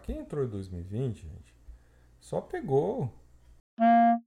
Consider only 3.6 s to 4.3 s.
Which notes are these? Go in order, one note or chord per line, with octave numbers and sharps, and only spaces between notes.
A#3